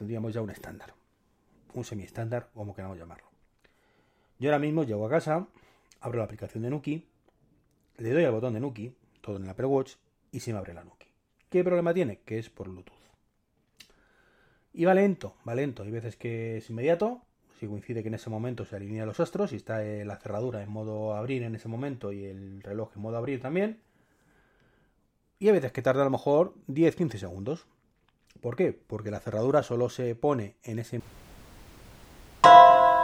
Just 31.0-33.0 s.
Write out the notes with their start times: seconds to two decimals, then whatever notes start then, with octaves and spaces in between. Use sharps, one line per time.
32.44 E4 C5 F5 C6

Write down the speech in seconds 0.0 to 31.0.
tendríamos ya un estándar, un semi-estándar, como queramos llamarlo. Yo ahora mismo llego a casa, abro la aplicación de Nuki, le doy al botón de Nuki, todo en el Apple Watch, y se me abre la Nuki. ¿Qué problema tiene? Que es por Bluetooth. Y va lento, va lento. Hay veces que es inmediato, si coincide que en ese momento se alinean los astros y está eh, la cerradura en modo abrir en ese momento y el reloj en modo abrir también. Y hay veces que tarda a lo mejor 10-15 segundos. ¿Por qué? Porque la cerradura solo se pone en ese